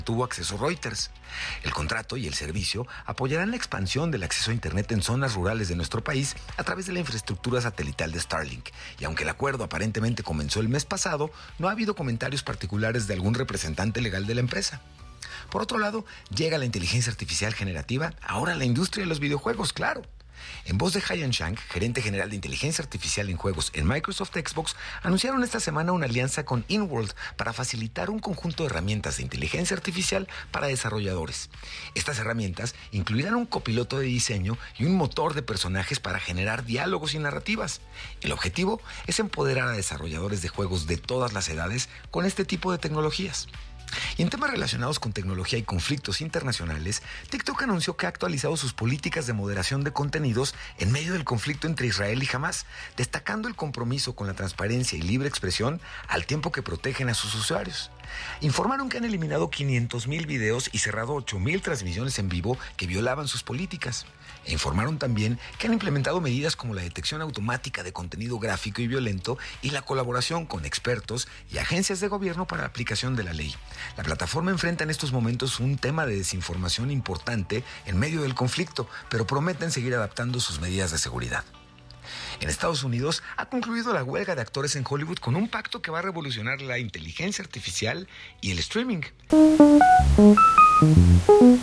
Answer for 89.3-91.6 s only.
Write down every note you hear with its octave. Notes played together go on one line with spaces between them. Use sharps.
D#4
D4
F#5
C#2
G#3
E6
D#6
D#3
F2
G#4
B3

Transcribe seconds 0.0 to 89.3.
tuvo acceso Reuters. El contrato y el servicio apoyarán la expansión del acceso a Internet en zonas rurales de nuestro país a través de la infraestructura satelital de Starlink. Y aunque el acuerdo aparentemente comenzó el mes pasado, no ha habido comentarios particulares de algún representante legal de la empresa. Por otro lado, llega la inteligencia artificial generativa, ahora la industria de los videojuegos, claro. En voz de Haiyan Shank, gerente general de inteligencia artificial en juegos en Microsoft Xbox, anunciaron esta semana una alianza con InWorld para facilitar un conjunto de herramientas de inteligencia artificial para desarrolladores. Estas herramientas incluirán un copiloto de diseño y un motor de personajes para generar diálogos y narrativas. El objetivo es empoderar a desarrolladores de juegos de todas las edades con este tipo de tecnologías. Y en temas relacionados con tecnología y conflictos internacionales, TikTok anunció que ha actualizado sus políticas de moderación de contenidos en medio del conflicto entre Israel y Hamas, destacando el compromiso con la transparencia y libre expresión al tiempo que protegen a sus usuarios. Informaron que han eliminado 500.000 videos y cerrado 8.000 transmisiones en vivo que violaban sus políticas. E informaron también que han implementado medidas como la detección automática de contenido gráfico y violento y la colaboración con expertos y agencias de gobierno para la aplicación de la ley. La plataforma enfrenta en estos momentos un tema de desinformación importante en medio del conflicto, pero prometen seguir adaptando sus medidas de seguridad. En Estados Unidos ha concluido la huelga de actores en Hollywood con un pacto que va a revolucionar la inteligencia artificial y el streaming.